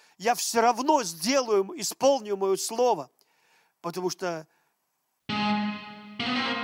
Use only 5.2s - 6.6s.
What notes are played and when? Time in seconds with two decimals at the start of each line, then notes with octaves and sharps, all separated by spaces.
5.30 G#3
6.20 A#3
6.26 B3
6.35 C4
6.45 A#3